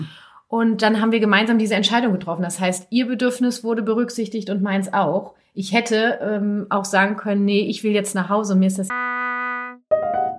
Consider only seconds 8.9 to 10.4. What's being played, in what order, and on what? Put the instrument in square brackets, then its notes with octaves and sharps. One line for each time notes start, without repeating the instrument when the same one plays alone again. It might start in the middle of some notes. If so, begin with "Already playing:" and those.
Already playing: [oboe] B3
[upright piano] D#5
F5
F#5